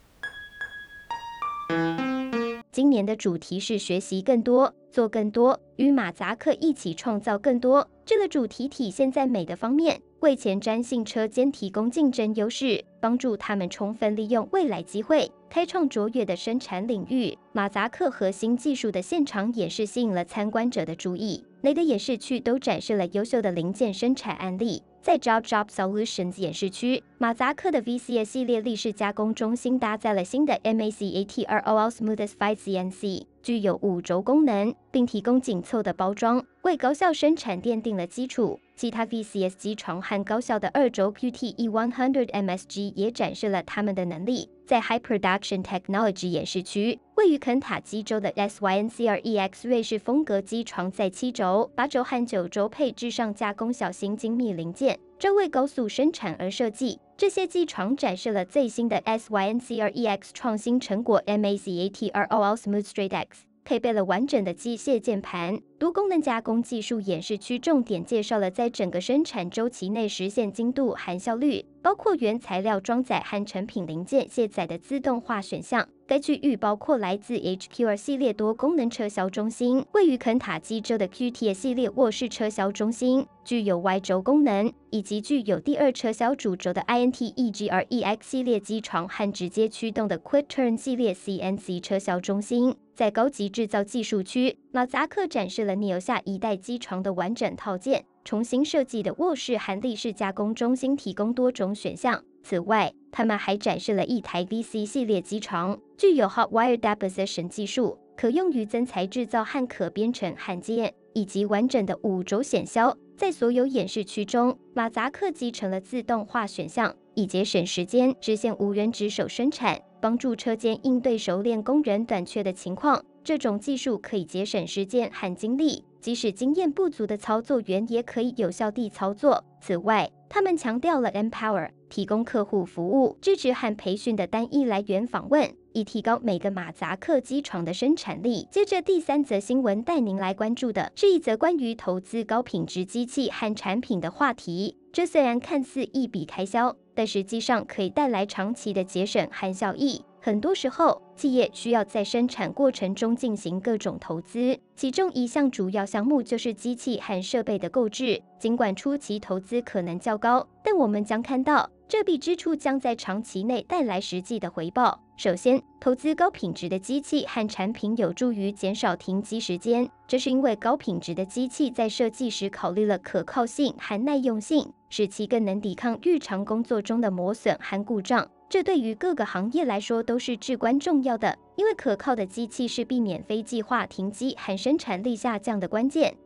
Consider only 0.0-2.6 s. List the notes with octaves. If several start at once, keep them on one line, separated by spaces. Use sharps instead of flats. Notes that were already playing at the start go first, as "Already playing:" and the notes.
G#6
G#6
A#5
D6
E3
C4
A#3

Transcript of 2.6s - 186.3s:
今年的主题是学习更多，做更多，与马扎克一起创造更多。这个主题体现在美的方面，为前瞻性车间提供竞争优势，帮助他们充分利用未来机会，开创卓越的生产领域。马扎克核心技术的现场演示吸引了参观者的注意，每个演示区都展示了优秀的零件生产案例。在 Job Job Solutions 演示区，马扎克的 VCS 系列立式加工中心搭载了新的 MACATROL SmoothesFive CNC，具有五轴功能，并提供紧凑的包装，为高效生产奠定了基础。其他 VCS 机床和高效的二轴 QTE100 MSG 也展示了他们的能力。在 High Production Technology 演示区，位于肯塔基州的 SYNCREX 瑞士风格机床在七轴、八轴和九轴配置上加工小型精密零件，专为高速生产而设计。这些机床展示了最新的 SYNCREX 创新成果 MACATROL SmoothStraight X。配备了完整的机械键盘，多功能加工技术演示区重点介绍了在整个生产周期内实现精度和效率，包括原材料装载和成品零件卸载的自动化选项。该区域包括来自 HQR 系列多功能车销中心，位于肯塔基州的 QT 系列卧室车销中心，具有 Y 轴功能，以及具有第二车销主轴的 INT-EGR-EX 系列机床和直接驱动的 QuickTurn 系列 CNC 车销中心。在高级制造技术区，马扎克展示了 Neo 下一代机床的完整套件，重新设计的卧室和立式加工中心提供多种选项。此外，他们还展示了一台 VC 系列机床，具有 Hot Wire Deposition 技术，可用于增材制造和可编程焊接，以及完整的五轴显肖。在所有演示区中，马扎克集成了自动化选项，以节省时间，实现无人值守生产，帮助车间应对熟练工人短缺的情况。这种技术可以节省时间和精力，即使经验不足的操作员也可以有效地操作。此外，他们强调了 Empower，提供客户服务、支持和培训的单一来源访问，以提高每个马扎克机床的生产力。接着，第三则新闻带您来关注的是一则关于投资高品质机器和产品的话题。这虽然看似一笔开销，但实际上可以带来长期的节省和效益。很多时候，企业需要在生产过程中进行各种投资，其中一项主要项目就是机器和设备的购置。尽管初期投资可能较高，但我们将看到这笔支出将在长期内带来实际的回报。首先，投资高品质的机器和产品有助于减少停机时间，这是因为高品质的机器在设计时考虑了可靠性和耐用性，使其更能抵抗日常工作中的磨损和故障。这对于各个行业来说都是至关重要要的，因为可靠的机器是避免非计划停机和生产力下降的关键。